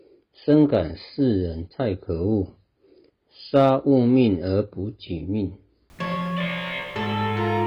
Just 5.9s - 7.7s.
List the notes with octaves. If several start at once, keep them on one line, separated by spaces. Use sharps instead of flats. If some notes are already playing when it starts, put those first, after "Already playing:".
F3 C#5
C5 D5
G#2 A4
F4 A#4 A#5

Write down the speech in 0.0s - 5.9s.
深感世人太可恶，杀物命而补己命，